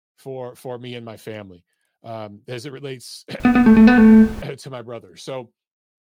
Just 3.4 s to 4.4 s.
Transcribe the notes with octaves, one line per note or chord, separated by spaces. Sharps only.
B3
B3
A3
A3
B3
A3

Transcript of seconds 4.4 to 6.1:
to my brother. So,